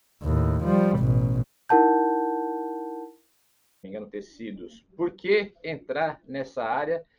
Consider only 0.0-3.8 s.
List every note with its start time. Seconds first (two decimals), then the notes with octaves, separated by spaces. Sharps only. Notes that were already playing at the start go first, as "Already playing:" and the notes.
0.23 D#2 A2
0.64 F3 G3
0.98 A1 B2
1.69 D#4 E4 A#4 F#5 A5 G6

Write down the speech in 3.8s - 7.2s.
me engano, tecidos. Por que entrar nessa área